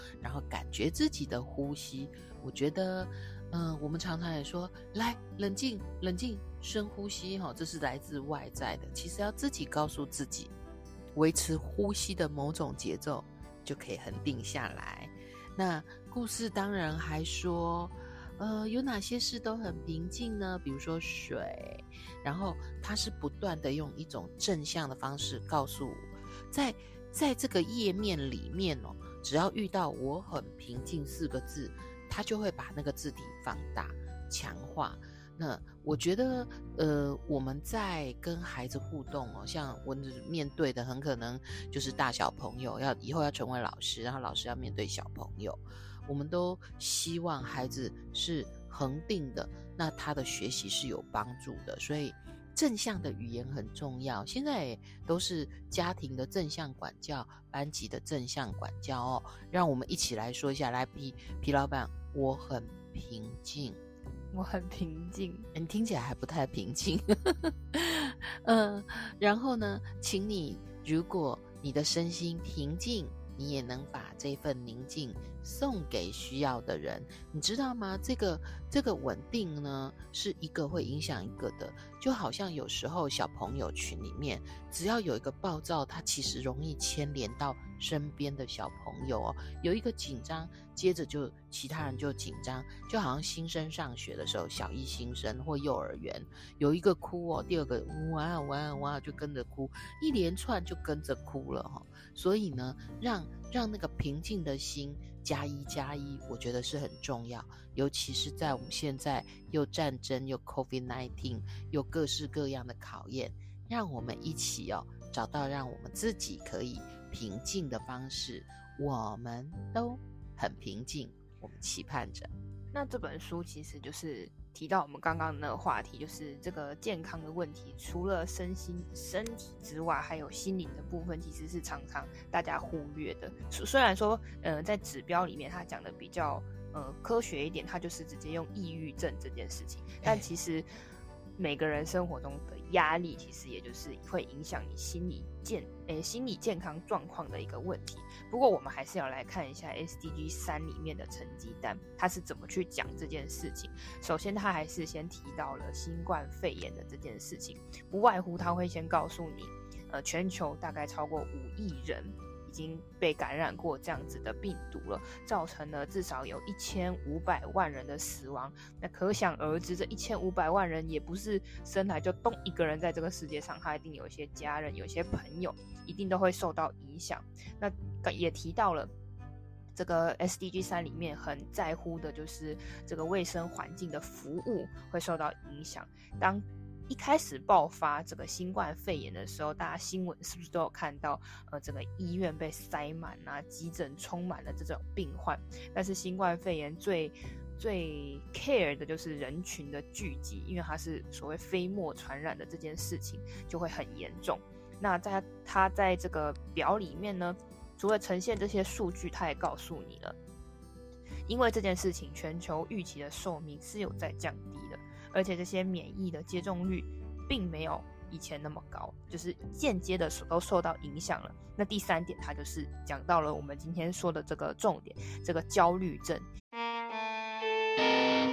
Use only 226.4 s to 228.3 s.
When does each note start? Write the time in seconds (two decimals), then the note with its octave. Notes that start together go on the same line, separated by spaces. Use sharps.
226.53 A#3
226.90 A3
227.38 A4
227.78 C4 G4 A#4 B4 D#5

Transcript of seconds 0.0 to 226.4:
然后感觉自己的呼吸。我觉得，嗯、我们常常也说，来冷静，冷静，深呼吸哈、哦，这是来自外在的。其实要自己告诉自己，维持呼吸的某种节奏，就可以恒定下来。那故事当然还说。呃，有哪些事都很平静呢？比如说水，然后它是不断的用一种正向的方式告诉我，在在这个页面里面哦，只要遇到“我很平静”四个字，它就会把那个字体放大、强化。那我觉得，呃，我们在跟孩子互动哦，像我面对的很可能就是大小朋友，要以后要成为老师，然后老师要面对小朋友。我们都希望孩子是恒定的，那他的学习是有帮助的，所以正向的语言很重要。现在都是家庭的正向管教，班级的正向管教哦。让我们一起来说一下，来皮皮老板，我很平静，我很平静，你听起来还不太平静，嗯、 呃，然后呢，请你，如果你的身心平静。你也能把这份宁静送给需要的人，你知道吗？这个这个稳定呢，是一个会影响一个的，就好像有时候小朋友群里面，只要有一个暴躁，他其实容易牵连到身边的小朋友哦。有一个紧张，接着就其他人就紧张，就好像新生上学的时候，小一新生或幼儿园有一个哭哦，第二个哇哇哇就跟着哭，一连串就跟着哭了哈、哦。所以呢，让让那个平静的心加一加一，我觉得是很重要。尤其是在我们现在又战争又 COVID-19 又各式各样的考验，让我们一起哦找到让我们自己可以平静的方式。我们都很平静，我们期盼着。那这本书其实就是提到我们刚刚的那个话题，就是这个健康的问题，除了身心身体之外，还有心灵的部分，其实是常常大家忽略的。虽然说，呃，在指标里面他讲的比较呃科学一点，他就是直接用抑郁症这件事情，但其实。每个人生活中的压力，其实也就是会影响你心理健诶心理健康状况的一个问题。不过，我们还是要来看一下 SDG 三里面的成绩单，它是怎么去讲这件事情。首先，它还是先提到了新冠肺炎的这件事情，不外乎它会先告诉你，呃，全球大概超过五亿人。已经被感染过这样子的病毒了，造成了至少有一千五百万人的死亡。那可想而知，这一千五百万人也不是生来就动一个人在这个世界上，他一定有一些家人、有些朋友，一定都会受到影响。那也提到了 这个 SDG 三里面很在乎的就是 这个卫生环境的服务会受到影响。当一开始爆发这个新冠肺炎的时候，大家新闻是不是都有看到？呃，整个医院被塞满啊，急诊充满了这种病患。但是新冠肺炎最 最 care 的就是人群的聚集，因为它是所谓飞沫传染的这件事情就会很严重。那在它在这个表里面呢，除了呈现这些数据，它也告诉你了，因为这件事情，全球预期的寿命是有在降低的。而且这些免疫的接种率并没有以前那么高，就是间接的都受到影响了。那第三点，它就是讲到了我们今天说的这个重点，这个焦虑症、